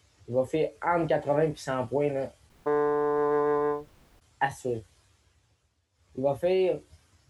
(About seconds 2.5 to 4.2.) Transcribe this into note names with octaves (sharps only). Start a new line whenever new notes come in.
D3